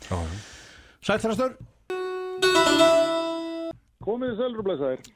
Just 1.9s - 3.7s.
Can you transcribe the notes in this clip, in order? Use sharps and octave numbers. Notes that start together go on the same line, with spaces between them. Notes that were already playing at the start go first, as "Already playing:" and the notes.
Already playing: F#4
F#4
E4
D4
E4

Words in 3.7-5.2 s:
Komið þið selur blæsaðir.